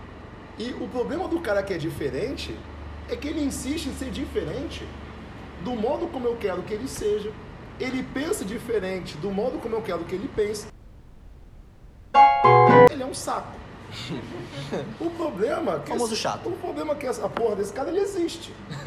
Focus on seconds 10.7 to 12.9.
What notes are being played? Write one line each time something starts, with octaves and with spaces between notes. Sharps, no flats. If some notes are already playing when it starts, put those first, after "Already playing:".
C#5 F5 G#5 C#6
B2 G#4 C6 C#6
D#3 F3 B3 C4 D4 B4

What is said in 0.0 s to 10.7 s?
E o problema do cara que é diferente é que ele insiste em ser diferente do modo como eu quero que ele seja. Ele pensa diferente do modo como eu quero que ele pense.